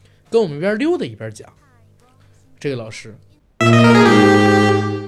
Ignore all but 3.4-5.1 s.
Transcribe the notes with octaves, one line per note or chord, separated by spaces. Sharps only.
A#2 E5
D#5
A#4
G#4
G#2 G4